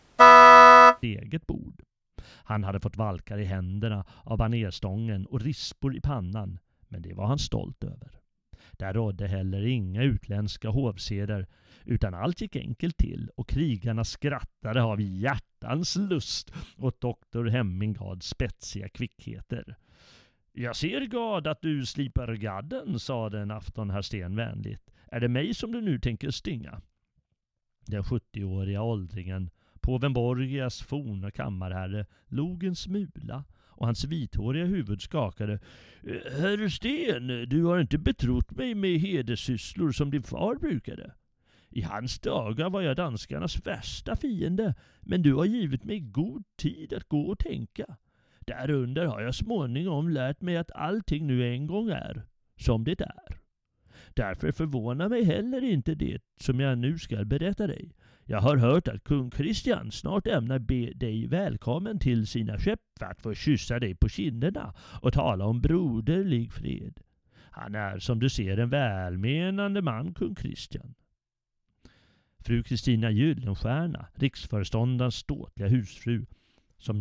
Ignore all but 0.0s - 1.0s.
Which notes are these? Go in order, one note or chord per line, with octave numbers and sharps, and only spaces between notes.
B3 E5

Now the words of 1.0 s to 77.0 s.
eget bord. Han hade fått valkar i händerna av banerstången och rispor i pannan, men det var han stolt över. Där rådde heller inga utländska hovseder, utan allt gick enkelt till och krigarna skrattade av hjärtans lust åt doktor Hemmingads spetsiga kvickheter. Jag ser Gad att du slipar gadden, sade en afton herr Sten vänligt. Är det mig som du nu tänker stinga? Den 70-åriga åldringen Påven Borgias forna kammarherre log en smula och hans vithåriga huvud skakade. Herr Sten, du har inte betrott mig med hederssysslor som din far brukade. I hans dagar var jag danskarnas värsta fiende, men du har givit mig god tid att gå och tänka. Därunder har jag småningom lärt mig att allting nu en gång är som det är. Därför förvånar mig heller inte det som jag nu skall berätta dig. Jag har hört att kung Kristian snart ämnar be dig välkommen till sina skepp för att få kyssa dig på kinderna och tala om broderlig fred. Han är som du ser en välmenande man, kung Kristian. Fru Kristina Gyllenstierna, riksföreståndarens ståtliga husfru, som